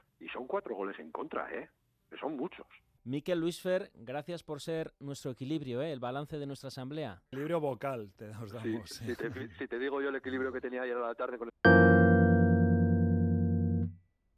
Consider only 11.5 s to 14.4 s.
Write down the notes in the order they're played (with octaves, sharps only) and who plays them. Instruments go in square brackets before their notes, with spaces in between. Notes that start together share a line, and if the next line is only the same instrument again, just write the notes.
[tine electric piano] F#2 E3 F3 A#3 G6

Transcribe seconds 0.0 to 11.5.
y son cuatro goles en contra, ¿eh? Que son muchos. Miquel Luis Fer, gracias por ser nuestro equilibrio, ¿eh? el balance de nuestra asamblea. Equilibrio vocal te nos Sí, damos. si, te, si te digo yo el equilibrio que tenía ayer a la tarde con